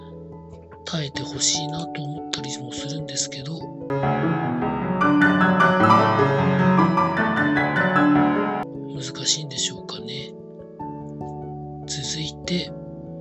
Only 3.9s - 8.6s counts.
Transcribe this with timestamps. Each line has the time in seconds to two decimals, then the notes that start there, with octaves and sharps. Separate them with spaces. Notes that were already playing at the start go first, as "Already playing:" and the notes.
Already playing: C#3
4.03 D2
4.23 E3
4.43 B2
4.62 C#2
4.81 F#3
5.01 D3 D6 F#6
5.20 F#2 F#6 A6
5.40 F#3 E6 G#6
5.60 F#3 D6 F#6
5.80 A2 E6
5.90 B5 D6
5.99 A3
6.19 C#3
6.38 F#2
6.59 F#3
6.77 E3 B5 D6
6.97 F#2 B5 D6
7.17 A3 F#6 A6
7.36 D3 F#6 A6
7.56 D2 G#6 B6
7.76 F#3 F#6 A6
7.95 D3 E6 G#6
8.15 D2
8.35 G#3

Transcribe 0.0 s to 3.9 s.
耐えてほしいなと思ったりもするんですけど